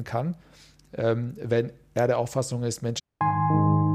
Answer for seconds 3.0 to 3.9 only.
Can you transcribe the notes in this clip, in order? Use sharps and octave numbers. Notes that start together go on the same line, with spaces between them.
G#2 D#3 G#5 C6
G#2 D#3